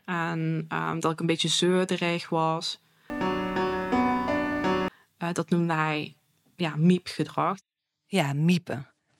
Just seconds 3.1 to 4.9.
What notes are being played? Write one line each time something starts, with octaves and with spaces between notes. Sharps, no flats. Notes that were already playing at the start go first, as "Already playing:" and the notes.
Already playing: B3 D4
F#3
F#3
B3
D4
F#3